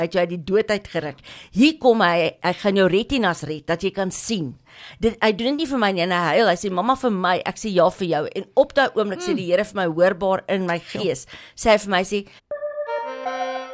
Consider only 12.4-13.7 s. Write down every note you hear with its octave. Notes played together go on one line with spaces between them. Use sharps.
D5
A#4
C4
C4 F#5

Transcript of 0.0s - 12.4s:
Hy het jou uit die dood uit geruk. Hier kom hy. Hy gaan jou retinas red dat jy kan sien. Dit hy doen dit nie vir my nie en hy huil. Hy sê mamma vir my ek sê ja vir jou. En op daai oomblik mm. sê die Here vir my hoorbaar in my gees. Sê hy vir my sê